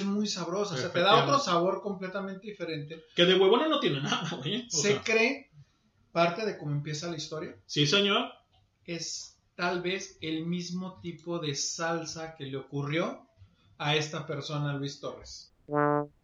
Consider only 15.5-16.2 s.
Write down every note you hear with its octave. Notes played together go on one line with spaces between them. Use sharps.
D3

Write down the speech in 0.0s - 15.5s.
es muy sabrosa. O sea, te da otro sabor completamente diferente. Que de huevona no tiene nada, güey. O Se sea, cree, parte de cómo empieza la historia, sí, señor. es tal vez el mismo tipo de salsa que le ocurrió a esta persona, Luis Torres.